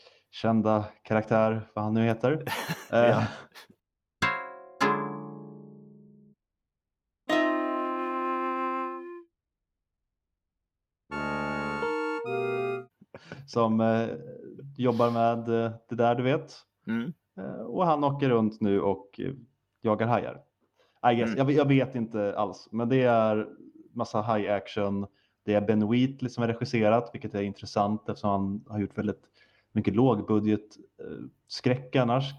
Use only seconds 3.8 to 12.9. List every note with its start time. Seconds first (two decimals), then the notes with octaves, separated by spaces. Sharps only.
4.22 E4 F#4 C5 C#5 F5
4.81 D3 F#3 G#3 D4 E4 F4
7.29 C4 D#4 F4 D#5 E5
11.12 D2 G#3 A5 C#6 F6
11.82 D#4 A#4
12.26 B2 A3 G4 F5 D#6